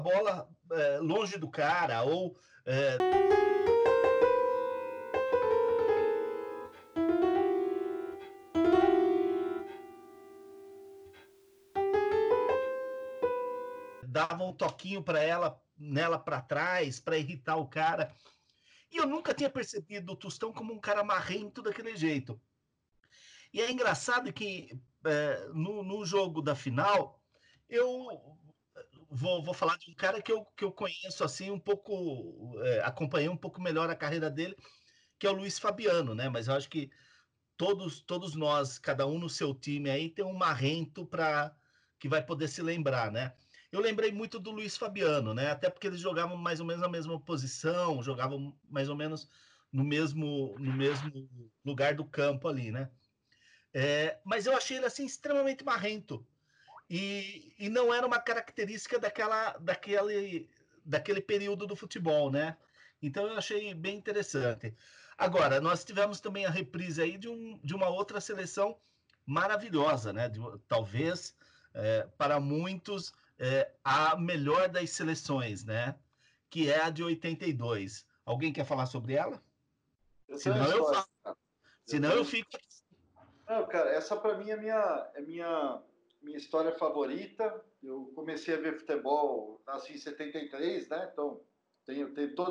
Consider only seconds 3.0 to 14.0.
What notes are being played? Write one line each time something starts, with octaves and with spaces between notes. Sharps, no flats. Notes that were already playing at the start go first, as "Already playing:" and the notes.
Already playing: F#4
G4
G#4
A#4
C5
C5
B4
C5
B4
A4
A#4
A#4
A4
G#4
A4
E4
F4
F#4
G4
E4
F4
F#4
G4
G4
G#4
A4
B4
C5
B4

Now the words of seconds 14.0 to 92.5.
dava um toquinho para ela nela para trás para irritar o cara. E eu nunca tinha percebido o Tostão como um cara marrento daquele jeito. E é engraçado que é, no, no jogo da final eu vou, vou falar de um cara que eu, que eu conheço assim um pouco, é, acompanhei um pouco melhor a carreira dele, que é o Luiz Fabiano, né? Mas eu acho que todos, todos nós, cada um no seu time aí, tem um marrento para que vai poder se lembrar, né? Eu lembrei muito do Luiz Fabiano, né? Até porque eles jogavam mais ou menos na mesma posição, jogavam mais ou menos no mesmo, no mesmo lugar do campo ali, né? É, mas eu achei ele assim extremamente marrento. E, e não era uma característica daquela, daquele, daquele período do futebol, né? Então eu achei bem interessante. Agora, nós tivemos também a reprise aí de, um, de uma outra seleção maravilhosa, né? De, talvez é, para muitos é, a melhor das seleções, né? Que é a de 82. Alguém quer falar sobre ela? Eu Senão eu falo. Senão eu, eu fico. Não, cara, essa para mim é minha, é minha minha história favorita. Eu comecei a ver futebol nasci em 73, né? Então tenho, tenho toda